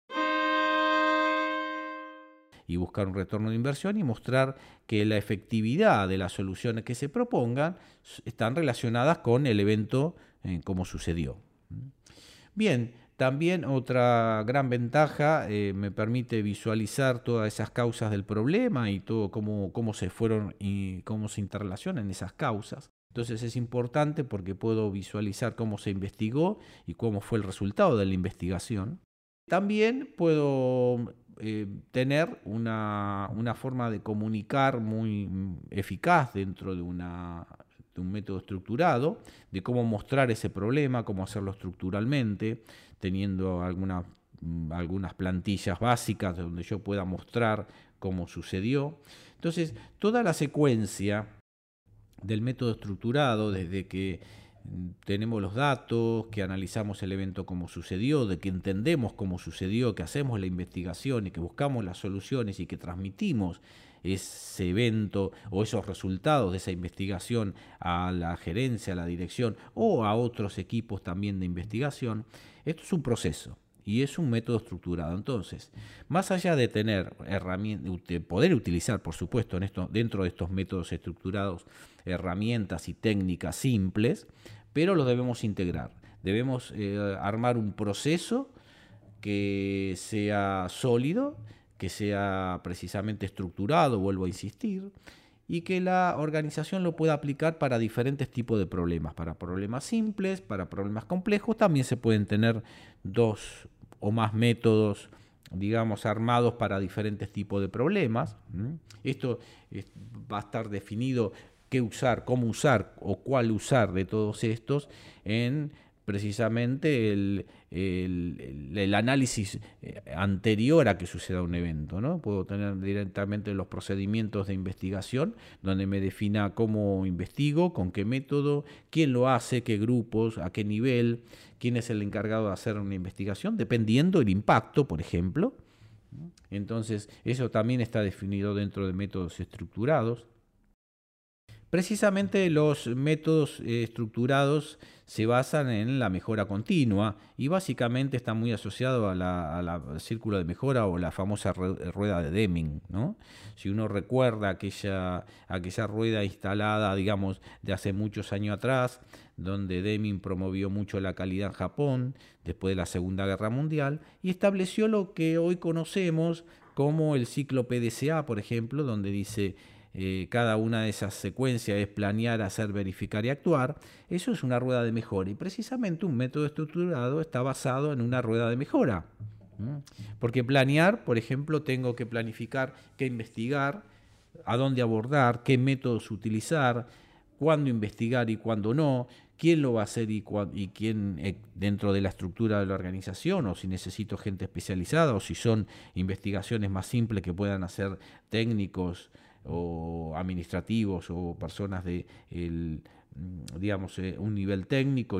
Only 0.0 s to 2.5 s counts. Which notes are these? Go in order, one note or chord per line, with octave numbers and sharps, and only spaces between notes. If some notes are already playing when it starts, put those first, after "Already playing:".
D#4 C5